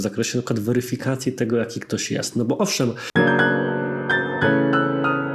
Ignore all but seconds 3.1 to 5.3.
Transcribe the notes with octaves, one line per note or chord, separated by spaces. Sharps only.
C#3 F#3 A#3 D4 G#6
G6
F#6 G#6
G6 A6
C#3 E3 A3 C#4 F#6 G#6
E6 F#6
D#6 F6